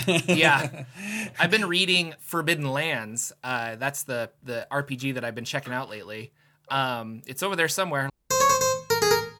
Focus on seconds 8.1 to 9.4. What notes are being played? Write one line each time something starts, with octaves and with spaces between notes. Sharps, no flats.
C5
C#5
C5
C5
A#4
G#4
A#4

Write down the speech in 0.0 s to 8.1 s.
yeah, I've been reading Forbidden Lands. Uh, that's the the RPG that I've been checking out lately. Um, it's over there somewhere.